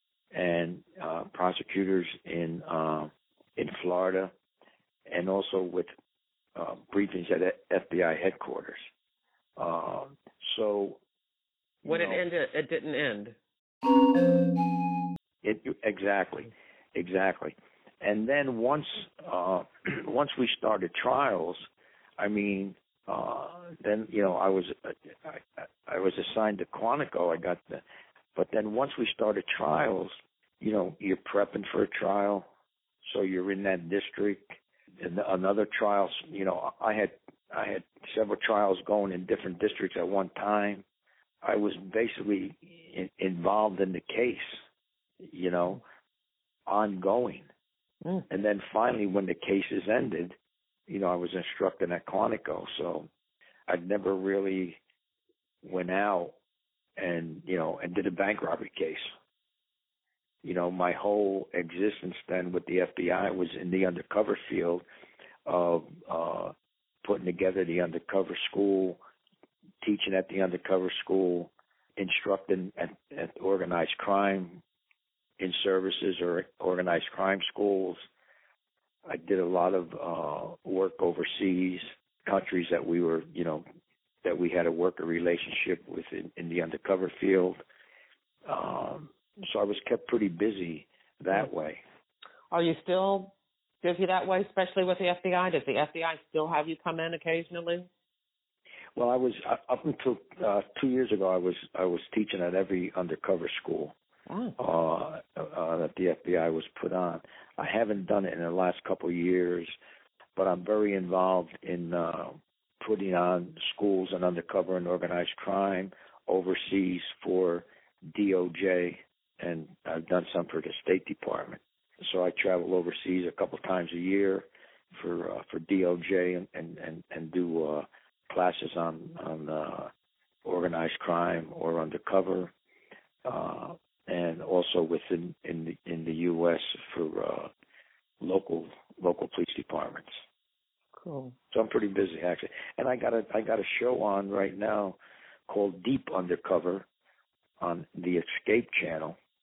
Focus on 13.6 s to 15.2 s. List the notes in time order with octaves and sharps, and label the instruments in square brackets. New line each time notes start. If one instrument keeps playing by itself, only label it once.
[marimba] C4 C#4 B4 [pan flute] A#5
[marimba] F3 [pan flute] C5
[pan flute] G#5